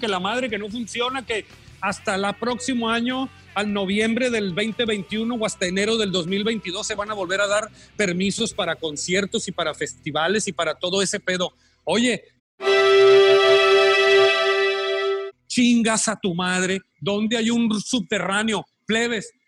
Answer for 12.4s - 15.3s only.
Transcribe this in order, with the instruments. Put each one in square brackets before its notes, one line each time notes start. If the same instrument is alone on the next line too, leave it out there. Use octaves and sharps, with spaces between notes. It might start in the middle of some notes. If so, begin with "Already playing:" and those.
[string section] G4 D5 E5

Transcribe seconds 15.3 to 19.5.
chingas a tu madre, ¿dónde hay un subterráneo? Plebes,